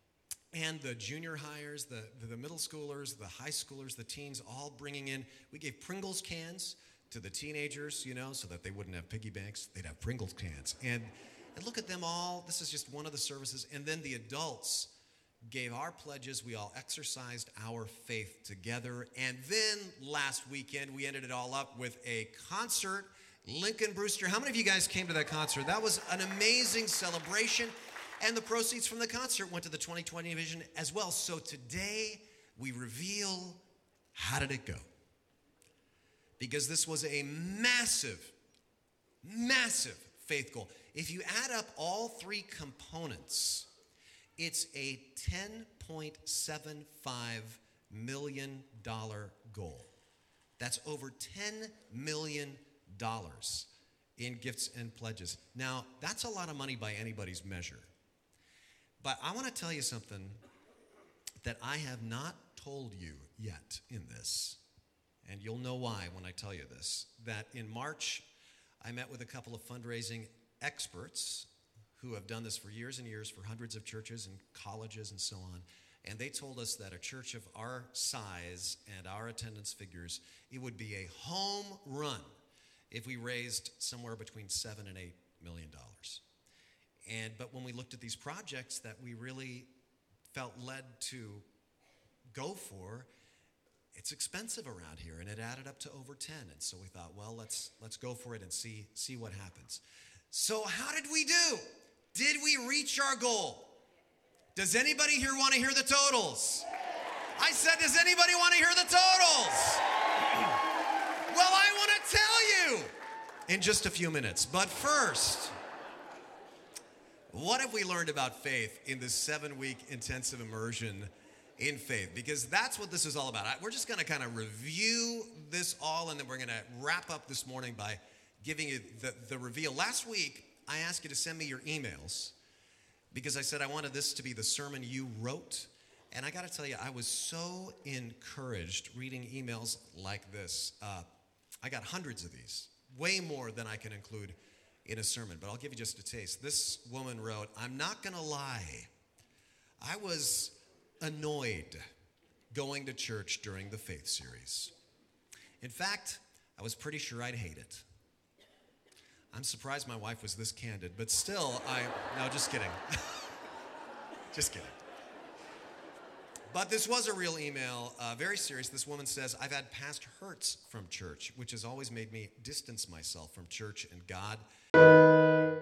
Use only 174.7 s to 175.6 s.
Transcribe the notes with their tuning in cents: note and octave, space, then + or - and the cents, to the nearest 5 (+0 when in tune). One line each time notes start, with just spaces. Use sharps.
D#3 +15 B4 -10